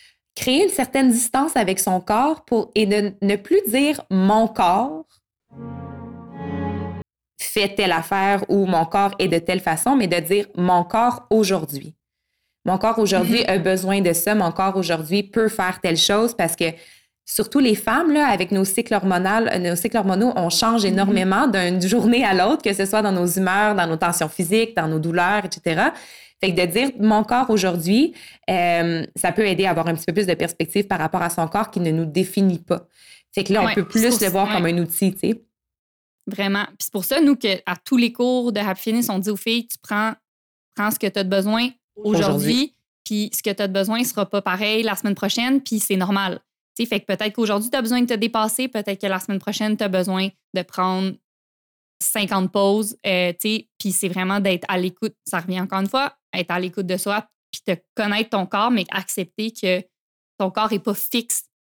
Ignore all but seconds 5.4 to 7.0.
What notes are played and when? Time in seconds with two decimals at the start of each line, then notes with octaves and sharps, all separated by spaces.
5.53 F2 C#3 F3 A#3
6.33 F#2 D3 F3 G#3 C#4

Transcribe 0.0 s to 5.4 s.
créer une certaine distance avec son corps pour et de ne plus dire mon corps